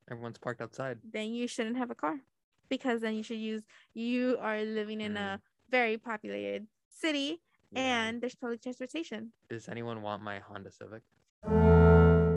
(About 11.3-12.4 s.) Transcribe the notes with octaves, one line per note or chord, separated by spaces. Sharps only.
E2 A3